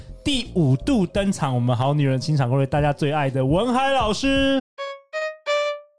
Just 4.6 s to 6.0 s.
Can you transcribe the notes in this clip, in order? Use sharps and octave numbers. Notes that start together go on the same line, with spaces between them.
C#5
D#5
D5